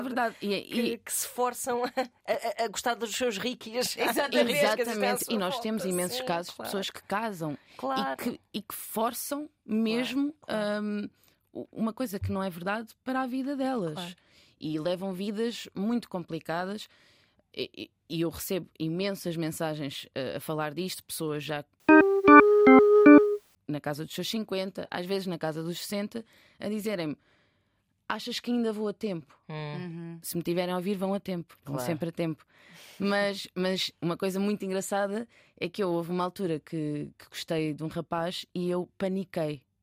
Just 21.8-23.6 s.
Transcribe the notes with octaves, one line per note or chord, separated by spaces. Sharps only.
D#4 G4
G4
D4 G#4
C4
D4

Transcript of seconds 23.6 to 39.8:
na casa dos seus 50, às vezes na casa dos 60, a dizerem-me: Achas que ainda vou a tempo? Se me tiverem a ouvir, vão a tempo, vão Claro. sempre a tempo. Mas, mas uma coisa muito engraçada é que eu houve uma altura que, que gostei de um rapaz e eu paniquei